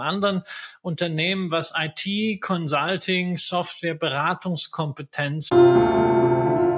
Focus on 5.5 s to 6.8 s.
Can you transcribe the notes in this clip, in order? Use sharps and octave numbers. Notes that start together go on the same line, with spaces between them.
C3 F4
D2
D2
C3
D3 E4
F4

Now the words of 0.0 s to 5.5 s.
anderen Unternehmen, was IT, Consulting, Software, Beratungskompetenz